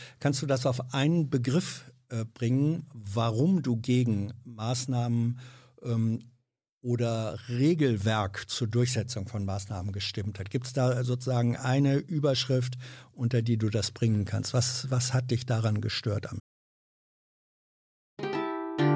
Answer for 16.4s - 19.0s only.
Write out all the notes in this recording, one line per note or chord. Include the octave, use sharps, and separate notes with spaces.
G#3 G4
E4 A5
D3 D4 F4 G4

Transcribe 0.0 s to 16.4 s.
Kannst du das auf einen Begriff äh, bringen, warum du gegen Maßnahmen ähm, oder Regelwerk zur Durchsetzung von Maßnahmen gestimmt hat? Gibt es da sozusagen eine Überschrift, unter die du das bringen kannst? Was, was hat dich daran gestört am